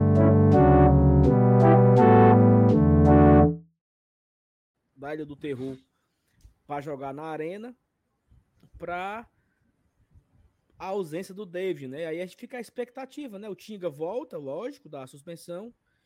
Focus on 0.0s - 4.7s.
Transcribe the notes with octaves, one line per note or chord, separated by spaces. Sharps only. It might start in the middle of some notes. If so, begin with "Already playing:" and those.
Already playing: G2 D3 A3
C#4 E4
D2 C#3 F#3 D4 F#4
B2 G3 B3
E4 G4
A2 G3 B3 F#4 A4
E2 D3 A3
D4 F#4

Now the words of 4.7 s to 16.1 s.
da ilha do terror para jogar na arena, para a ausência do David, né? Aí a gente fica a expectativa, né? O Tinga volta, lógico, da suspensão,